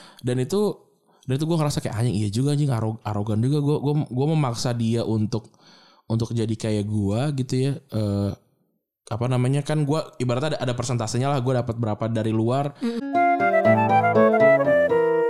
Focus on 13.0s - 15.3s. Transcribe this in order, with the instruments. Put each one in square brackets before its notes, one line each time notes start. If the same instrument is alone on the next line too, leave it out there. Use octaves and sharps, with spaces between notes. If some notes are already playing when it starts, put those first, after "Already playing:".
Already playing: [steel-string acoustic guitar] C#4
[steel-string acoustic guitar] F4 [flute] F5
[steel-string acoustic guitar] G3 [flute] F5
[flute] E5
[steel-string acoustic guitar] A2 [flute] E5
[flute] A5
[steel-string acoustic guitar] E3 [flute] G5
[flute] F5
[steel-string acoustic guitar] A3 [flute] C#5
[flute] F5
[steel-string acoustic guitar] C#3 [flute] E5
[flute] C#5
[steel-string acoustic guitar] F2 [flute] D5
[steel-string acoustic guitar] E3 [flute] A#4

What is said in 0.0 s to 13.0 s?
dan itu Dan itu gue ngerasa kayak anjing iya juga anjing arog- arogan juga gue gue gue memaksa dia untuk untuk jadi kayak gue gitu ya. Eh apa namanya? Kan gue ibaratnya ada, ada persentasenya lah gue dapat berapa dari luar